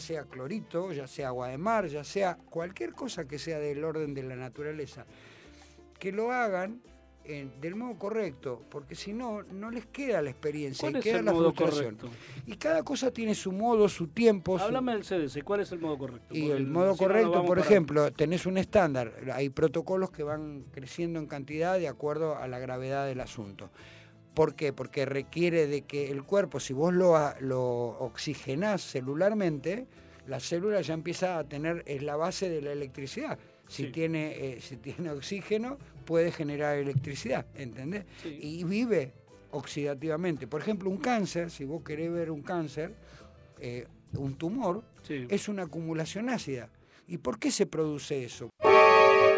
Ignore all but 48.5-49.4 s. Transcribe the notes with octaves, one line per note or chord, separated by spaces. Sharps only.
A3 G4 A4 C#5 D#5